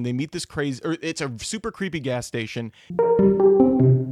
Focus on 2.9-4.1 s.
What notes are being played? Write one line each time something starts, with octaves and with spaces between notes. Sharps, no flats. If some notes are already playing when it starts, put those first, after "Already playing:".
Already playing: F3
A#4
G3
G4
C4
C3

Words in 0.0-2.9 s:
They meet this crazy, or it's a super creepy gas station.